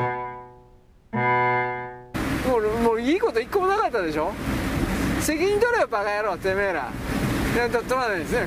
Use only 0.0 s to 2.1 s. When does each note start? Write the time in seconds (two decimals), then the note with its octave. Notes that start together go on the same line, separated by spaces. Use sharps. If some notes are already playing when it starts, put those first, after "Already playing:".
Already playing: B2
1.14 B2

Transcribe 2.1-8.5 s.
もうもういいこと一個もなかったでしょ？責任取れよバカ野郎てめえら。いや取らないですね。